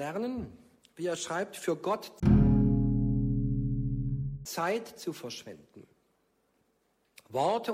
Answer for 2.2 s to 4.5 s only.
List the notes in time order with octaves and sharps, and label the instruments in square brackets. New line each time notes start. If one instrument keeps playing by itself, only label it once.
[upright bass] E1 C#3